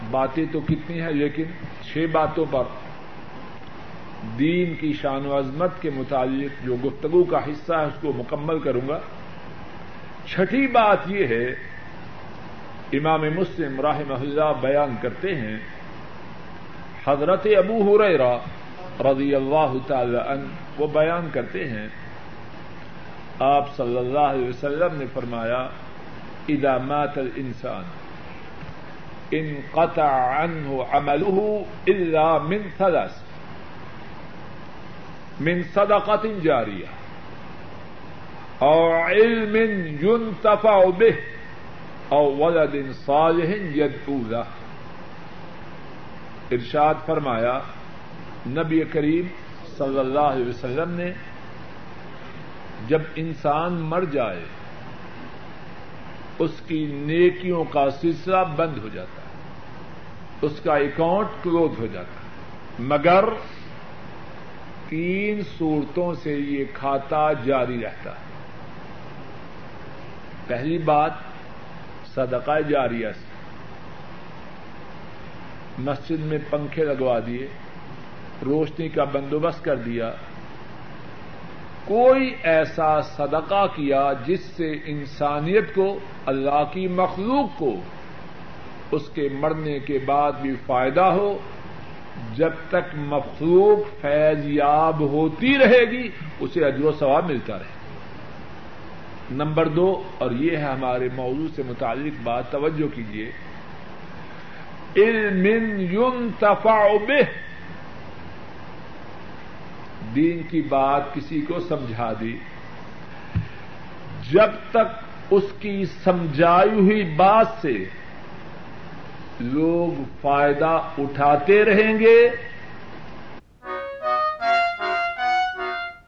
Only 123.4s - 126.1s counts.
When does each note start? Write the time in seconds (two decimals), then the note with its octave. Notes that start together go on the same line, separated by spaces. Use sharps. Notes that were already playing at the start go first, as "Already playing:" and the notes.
123.63 B3 D#4 F#4 C#5
124.02 B3 F#4 D#5
124.40 A#3 C#4 F#4 F5
124.79 G#3 D#4 F#4 F5
125.17 B3 F4 F#5
125.56 B3 D#4 F#4 F5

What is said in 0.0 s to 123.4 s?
باتیں تو کتنی ہیں، لیکن چھ باتوں پر دین کی شان و عظمت کے متعلق جو گفتگو کا حصہ ہے، اس کو مکمل کروں گا۔ چھٹی بات یہ ہے، امام مسلم راہ محلہ بیان کرتے ہیں، حضرت ابو ہریرا رضی اللہ تعالی عنہ وہ بیان کرتے ہیں، آپ صلی اللہ علیہ وسلم نے فرمایا، اذا مات الانسان، ان قطع عنه عمله الا من ثلاث، من صدقة جارية اور علم یون تفا بے اور ولد صالح یدعو ارشاد فرمایا، نبی کریم صلی اللہ علیہ وسلم نے جب انسان مر جائے، اس کی نیکیوں کا سلسلہ بند ہو جاتا ہے، اس کا اکاؤنٹ کلوز ہو جاتا ہے، مگر تین صورتوں سے یہ کھاتا جاری رہتا ہے۔ پہلی بات صدقہ جاریہ سے۔ مسجد میں پنکھے لگوا دیے، روشنی کا بندوبست کر دیا۔ کوئی ایسا صدقہ کیا جس سے انسانیت کو، اللہ کی مخلوق کو اس کے مرنے کے بعد بھی فائدہ ہو، جب تک مخلوق فیض یاب ہوتی رہے گی، اسے اجر و ثواب ملتا رہے۔ نمبر دو، اور یہ ہے ہمارے موضوع سے متعلق بات، توجہ کیجیے علم ينتفع به۔ دین کی بات کسی کو سمجھا دی۔ جب تک اس کی سمجھائی ہوئی بات سے لوگ فائدہ اٹھاتے رہیں گے،